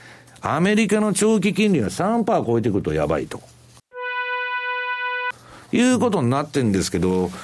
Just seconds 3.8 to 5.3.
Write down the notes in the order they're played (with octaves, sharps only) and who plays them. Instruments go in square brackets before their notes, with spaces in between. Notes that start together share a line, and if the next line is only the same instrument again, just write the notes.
[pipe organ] B4